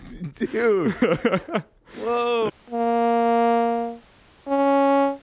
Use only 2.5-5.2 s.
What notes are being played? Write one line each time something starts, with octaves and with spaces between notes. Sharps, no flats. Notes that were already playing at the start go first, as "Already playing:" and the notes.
A#3
C#4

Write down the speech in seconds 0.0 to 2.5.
dude. Whoa.